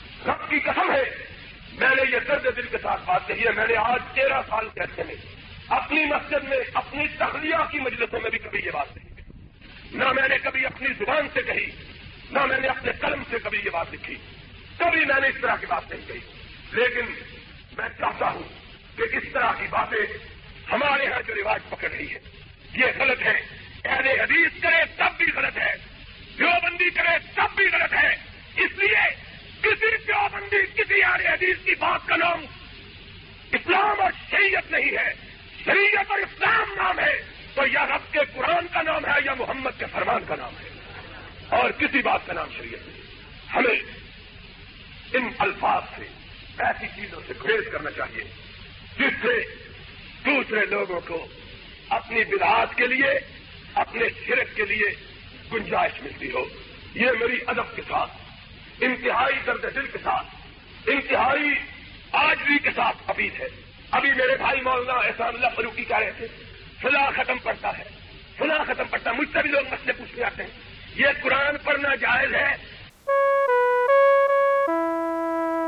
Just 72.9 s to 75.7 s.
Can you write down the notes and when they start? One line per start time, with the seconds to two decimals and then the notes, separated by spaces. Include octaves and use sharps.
73.08 C#5
73.48 B4
73.88 C#5
74.28 C#5
74.68 E4